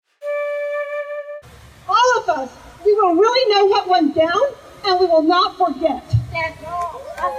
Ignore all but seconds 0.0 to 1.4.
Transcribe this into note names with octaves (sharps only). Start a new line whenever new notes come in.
D5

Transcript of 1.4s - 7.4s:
all of us, we will really know what went down and we will not forget.